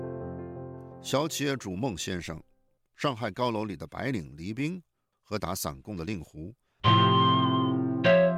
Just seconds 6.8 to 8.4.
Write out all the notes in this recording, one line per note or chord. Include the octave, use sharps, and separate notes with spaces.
A2 C3 F3 C6
F3 C#5 E5